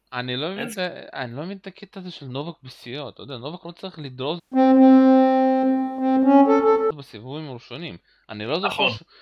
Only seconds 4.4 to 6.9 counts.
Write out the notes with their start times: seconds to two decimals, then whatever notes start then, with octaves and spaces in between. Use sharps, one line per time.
4.54 C4
4.78 C4
5.99 C4
6.24 C#4
6.47 A4
6.64 A4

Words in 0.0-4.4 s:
אני לא מבין, אני לא מבין את הקטע הזה של נובק בשיאו, אתה יודע, נובק לא צריך לדרוס